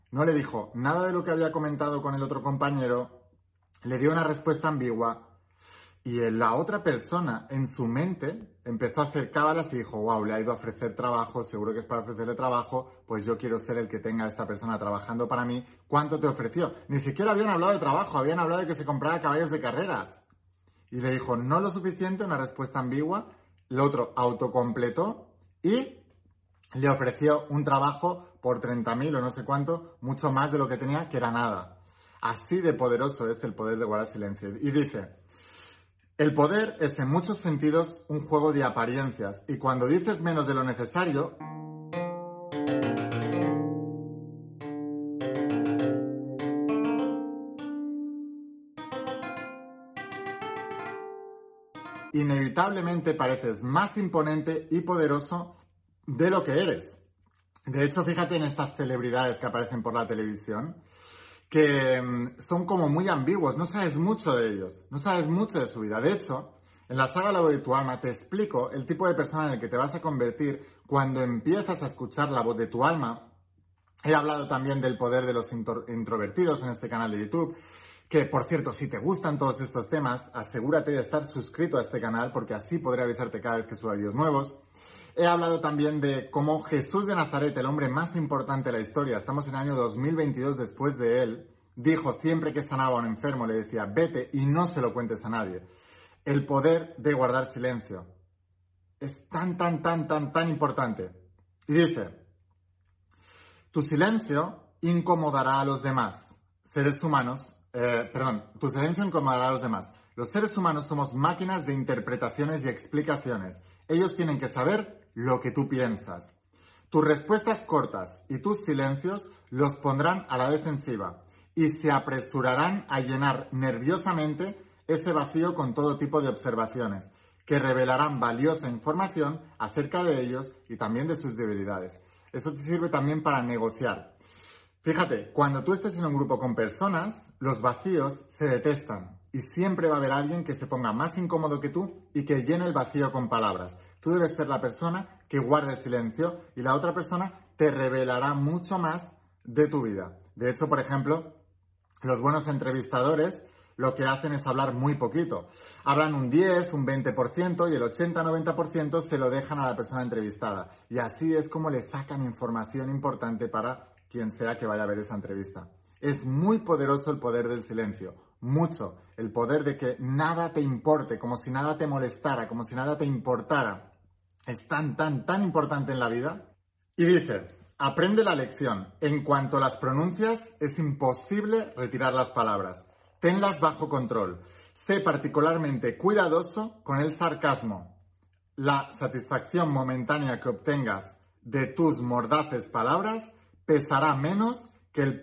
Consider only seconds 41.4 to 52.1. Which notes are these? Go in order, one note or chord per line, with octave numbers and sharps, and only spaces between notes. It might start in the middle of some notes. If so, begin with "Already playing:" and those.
Already playing: D#3 A#3
F3
D3
C3
A#2
A#2
A#2
D3
F3
D#3
D3
C3
D3
A#2
A#2
C3
D3
A3
A#3
C4
D4
D#4
C4
C4
F4
F4
G4
G4
G4
A4
G4
A4
F4
G4
D#4
F4
F4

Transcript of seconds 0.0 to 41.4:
no le dijo nada de lo que había comentado con el otro compañero, le dio una respuesta ambigua y la otra persona en su mente empezó a hacer cábalas y dijo, wow, le ha ido a ofrecer trabajo, seguro que es para ofrecerle trabajo, pues yo quiero ser el que tenga a esta persona trabajando para mí. ¿Cuánto te ofreció? Ni siquiera habían hablado de trabajo, habían hablado de que se comprara caballos de carreras. Y le dijo, no lo suficiente, una respuesta ambigua. El otro autocompletó y le ofreció un trabajo por 30.000 o no sé cuánto, mucho más de lo que tenía, que era nada. Así de poderoso es el poder de guardar silencio. Y dice, el poder es en muchos sentidos un juego de apariencias y cuando dices menos de lo necesario,